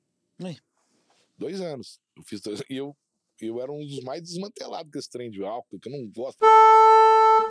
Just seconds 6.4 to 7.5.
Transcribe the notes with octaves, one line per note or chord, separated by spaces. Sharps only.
A4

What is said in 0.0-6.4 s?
Ih, Dois anos. Eu fiz dois, e eu, eu era um dos mais desmantelados com esse trem de álcool, que eu não gosto